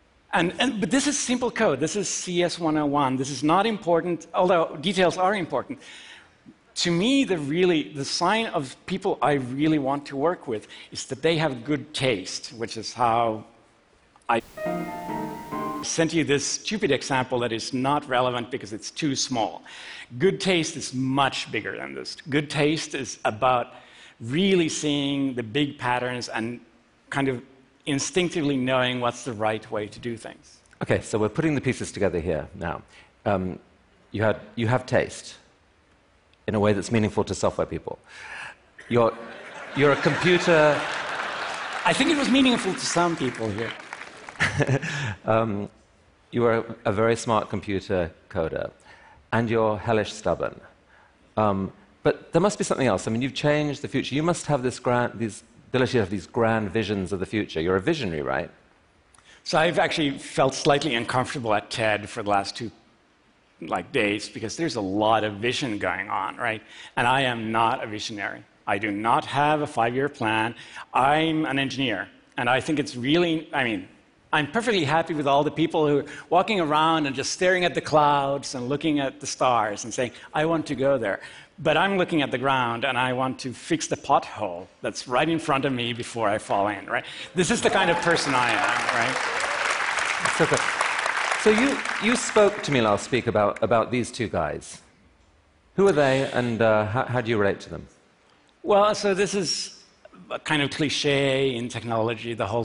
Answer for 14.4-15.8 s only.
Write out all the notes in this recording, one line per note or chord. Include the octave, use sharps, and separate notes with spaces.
D#5
F3 A#3 D#4 F5
A5
G2 D#3 A3 D#4 A#5
D3 A3 D#4 G4 C6